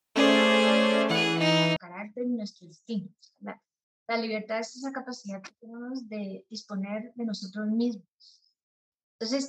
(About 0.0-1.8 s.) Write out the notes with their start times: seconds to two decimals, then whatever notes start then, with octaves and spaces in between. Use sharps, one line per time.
0.15 A3 C#4 G#4 C5 D5
1.10 E3 G#4 F#5
1.40 D#4